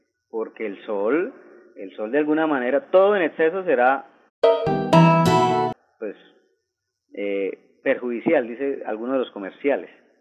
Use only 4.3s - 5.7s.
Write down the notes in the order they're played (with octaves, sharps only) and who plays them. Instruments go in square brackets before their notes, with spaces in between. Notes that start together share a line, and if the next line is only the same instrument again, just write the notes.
[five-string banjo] A#4 D#5 E5
[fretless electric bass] D#3 G3 B3 [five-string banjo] G4
[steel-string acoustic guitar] E3 [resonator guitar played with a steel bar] E4 [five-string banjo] A#5
[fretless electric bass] B2 D#3 A#3 [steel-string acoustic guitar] F#4 A4 E5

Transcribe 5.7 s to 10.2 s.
pues, eh, perjudicial, dice algunos de los comerciales.